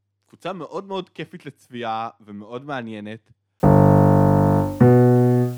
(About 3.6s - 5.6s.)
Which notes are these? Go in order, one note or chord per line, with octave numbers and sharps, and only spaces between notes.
G1
B2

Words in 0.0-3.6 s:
קבוצה מאוד מאוד כיפית לצפייה ומאוד מעניינת.